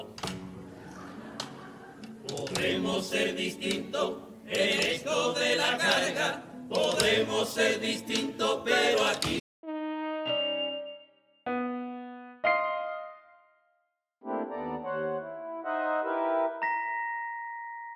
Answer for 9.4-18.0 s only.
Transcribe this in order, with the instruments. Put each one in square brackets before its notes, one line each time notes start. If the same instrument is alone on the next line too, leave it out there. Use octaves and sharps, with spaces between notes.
[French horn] D#4
[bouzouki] G3 G#3 C#4 [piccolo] F7
[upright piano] B3
D#5 F5 C6 C7
[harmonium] A3 A#3 C4 D4 E4 G4
D#2 B3 A4 D5 A#5
D#2 C5 C#5 F#5
E4
D#4 C5 D#5 E5 F#5
E4 G4 A#4 B4 E5
[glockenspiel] A#5 A#6 B6